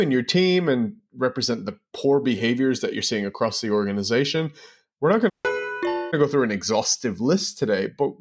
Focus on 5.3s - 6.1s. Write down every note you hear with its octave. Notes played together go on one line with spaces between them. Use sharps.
G#4 B4
F4 D5 A5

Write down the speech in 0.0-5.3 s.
and your team and represent the poor behaviors that you're seeing across the organization. We're not going